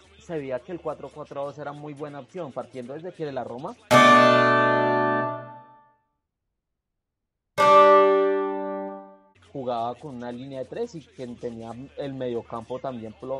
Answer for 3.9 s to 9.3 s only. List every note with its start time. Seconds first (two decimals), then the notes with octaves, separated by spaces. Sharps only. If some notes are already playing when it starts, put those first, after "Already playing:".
3.91 B2 A3 D4
7.58 G3 D4 G4